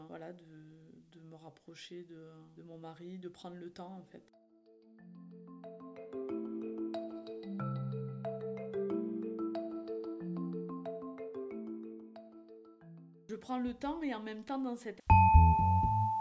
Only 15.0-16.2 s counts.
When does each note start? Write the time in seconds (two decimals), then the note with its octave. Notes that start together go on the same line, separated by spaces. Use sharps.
15.10 F#2 A5
15.34 E2
15.59 F#2
15.83 G#2